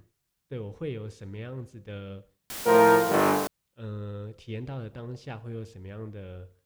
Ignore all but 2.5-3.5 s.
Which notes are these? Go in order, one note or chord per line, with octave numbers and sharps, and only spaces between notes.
A2 F3 A#4
G1